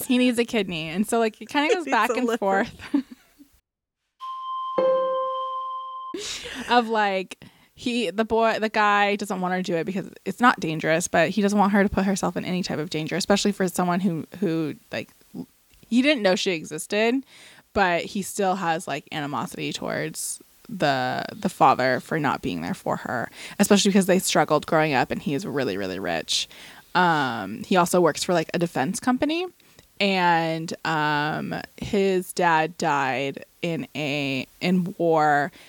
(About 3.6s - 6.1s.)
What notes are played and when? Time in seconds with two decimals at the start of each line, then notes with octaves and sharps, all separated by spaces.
4.21 C6
4.78 C5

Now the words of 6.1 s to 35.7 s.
of like he the boy the guy doesn't want her to do it because it's not dangerous, but he doesn't want her to put herself in any type of danger, especially for someone who who like he didn't know she existed, but he still has like animosity towards the the father for not being there for her, especially because they struggled growing up and he is really really rich. Um, he also works for like a defense company, and um, his dad died in a in war,